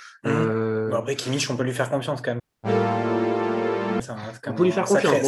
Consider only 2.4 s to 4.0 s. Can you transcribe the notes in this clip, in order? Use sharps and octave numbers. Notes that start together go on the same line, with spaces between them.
A2 G3 A#3 F4 A4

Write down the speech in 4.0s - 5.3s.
Ça, on peut lui faire confiance. Sacré bon.